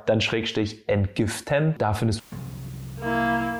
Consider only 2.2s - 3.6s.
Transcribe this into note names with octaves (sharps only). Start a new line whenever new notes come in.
C2 F#2 F3
A#3 E4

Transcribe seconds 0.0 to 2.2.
dann Schrägstrich entgiften. Da findest